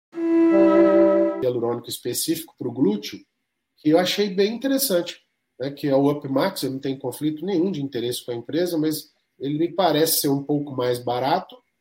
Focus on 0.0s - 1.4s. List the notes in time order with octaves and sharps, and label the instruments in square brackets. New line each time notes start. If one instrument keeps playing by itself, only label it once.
[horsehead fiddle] E4
[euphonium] G3